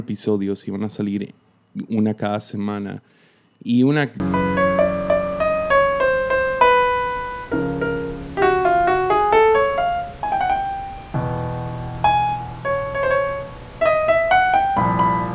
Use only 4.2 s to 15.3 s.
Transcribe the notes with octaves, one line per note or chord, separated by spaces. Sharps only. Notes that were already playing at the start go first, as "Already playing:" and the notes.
Already playing: F#2 C#3 E3
B4
C#5
D5
D5
D#5
C#5
C5
C5
B4
C#2 C#3 F3 A#4
A#4
G4
F#4
F4
F#4
G#4
A4
C#5
F5
G#5
G5
F#5
G5
E2 B2
G#5
C#5
C#5
C5
C#5
E5
D#5
E5
F#5
G5
C2 A#2 F3 B5
B5